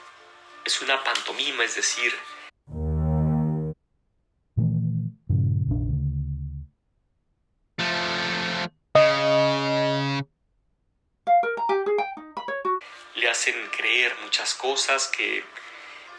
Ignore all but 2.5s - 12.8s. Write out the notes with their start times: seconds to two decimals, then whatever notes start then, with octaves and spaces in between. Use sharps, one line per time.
2.71 D#2
4.57 A#2 D#3 E3 A3
5.30 G2 A#2 C#3 F3
5.67 F1 A#1 D#3 D4
5.89 D2 C#3
7.79 F3 A3
8.95 C#3 D#5
11.27 F5
11.43 A#4
11.57 A#5
11.69 G4
11.86 G#4
11.98 G5
12.17 D#4
12.37 B5
12.48 C#5
12.65 F#4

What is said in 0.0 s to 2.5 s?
es una pantomima, es decir,